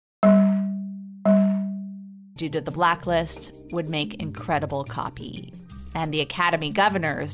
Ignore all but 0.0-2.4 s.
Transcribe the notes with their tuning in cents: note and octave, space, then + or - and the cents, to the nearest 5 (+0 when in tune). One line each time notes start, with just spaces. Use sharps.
G3 +0
G3 +0